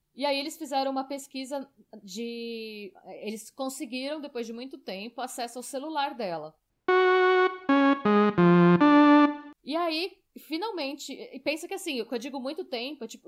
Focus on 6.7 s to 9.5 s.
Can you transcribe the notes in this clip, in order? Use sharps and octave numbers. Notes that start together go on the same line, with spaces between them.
F#4
C#4
G#3
F3
D4